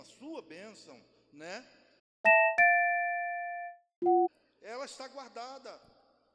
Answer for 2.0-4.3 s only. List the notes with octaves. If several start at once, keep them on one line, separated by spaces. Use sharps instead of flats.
E5 A5 A#6 E7
F5 A6 D7
F4 F#5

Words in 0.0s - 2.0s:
a sua bênção, né,